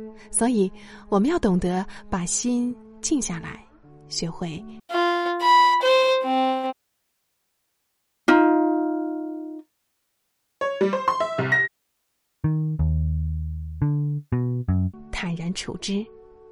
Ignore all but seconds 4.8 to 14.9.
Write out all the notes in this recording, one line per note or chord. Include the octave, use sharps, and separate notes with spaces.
F4
B5
C5
C4
D#4 F4
C#5
G3
C5
C6
E5
C2
A#6
D#3
D#2
D3
B2
F#2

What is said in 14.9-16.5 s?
坦然处之，